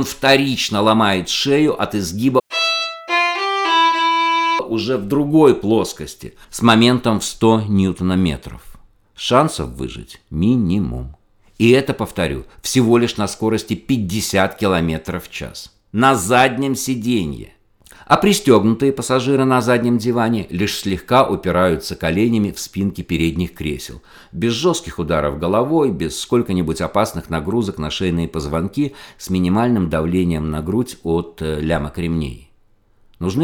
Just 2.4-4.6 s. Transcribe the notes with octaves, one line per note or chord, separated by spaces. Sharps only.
E5
F4
G4
E4
E4